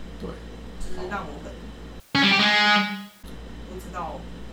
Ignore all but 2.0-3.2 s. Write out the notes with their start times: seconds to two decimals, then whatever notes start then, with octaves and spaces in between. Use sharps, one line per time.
2.15 C#4
2.23 G3
2.31 G4
2.39 G#3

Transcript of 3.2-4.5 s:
不知道。